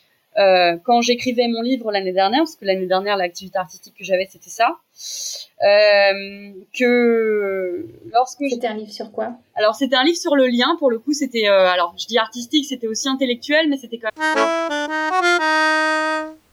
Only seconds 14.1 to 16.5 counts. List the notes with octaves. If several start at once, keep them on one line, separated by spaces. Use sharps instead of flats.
D#4
A3 C#4 E4
D4
D#4
F#4
F4
D#4